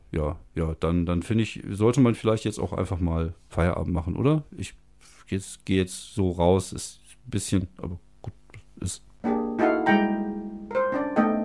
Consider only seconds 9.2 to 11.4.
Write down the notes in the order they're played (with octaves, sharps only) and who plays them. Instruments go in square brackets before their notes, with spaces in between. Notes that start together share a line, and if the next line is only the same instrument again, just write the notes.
[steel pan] A#3 D4 G4 G#4
D#4 E4 F#4 A4 F5 F#5
G3 G#3 E4 G5 A#5
A#4 C5
C#4 D4 D5
A3 B3 D#4 A4 D#5 G5